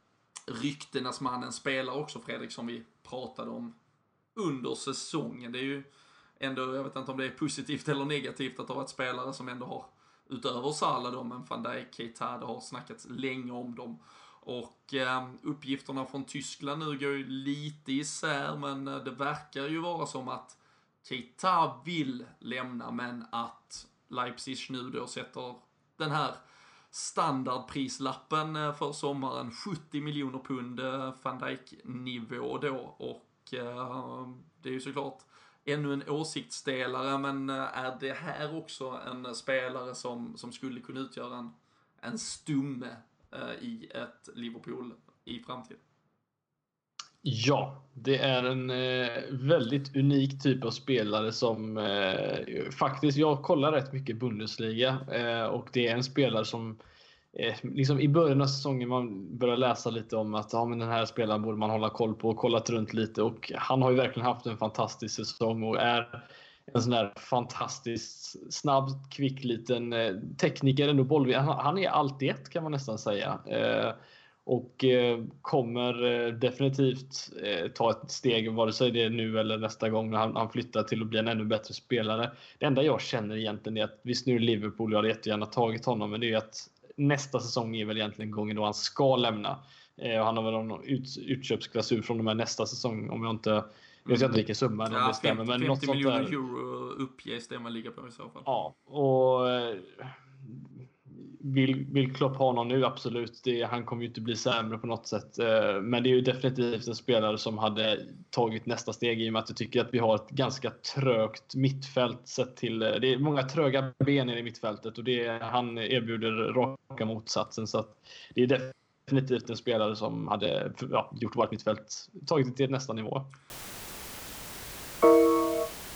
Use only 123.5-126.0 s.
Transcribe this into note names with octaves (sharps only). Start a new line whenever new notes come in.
E4 A#4 D#5 E5 C#6